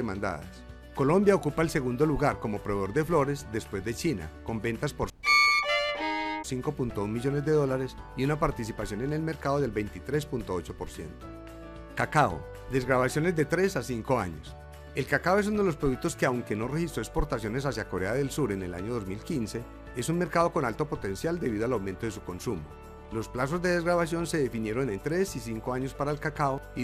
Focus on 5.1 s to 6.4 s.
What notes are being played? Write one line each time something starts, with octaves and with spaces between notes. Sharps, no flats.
D6 C#7
D5 F5
D#4 G#4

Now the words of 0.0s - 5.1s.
demandadas. Colombia ocupa el segundo lugar como proveedor de flores después de China, con ventas por